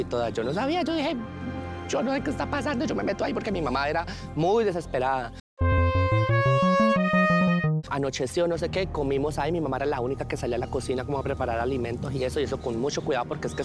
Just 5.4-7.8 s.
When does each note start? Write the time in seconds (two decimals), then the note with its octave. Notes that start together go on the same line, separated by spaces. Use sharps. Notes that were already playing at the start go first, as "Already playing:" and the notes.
5.61 F2 C5
5.72 F#2
5.78 F2
5.95 F#2
6.12 A2
6.29 A#2 C#5
6.46 C3
6.62 F#3
6.80 A3
6.96 F#3 D#5
7.13 F#3
7.30 F3
7.41 F#3
7.47 F3
7.64 D#3